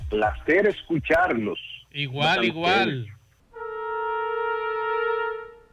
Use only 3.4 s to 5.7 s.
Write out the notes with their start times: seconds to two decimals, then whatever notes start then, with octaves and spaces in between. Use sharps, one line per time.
3.54 A4 A#4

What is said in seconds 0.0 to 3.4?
Placer escucharlos. Igual, igual.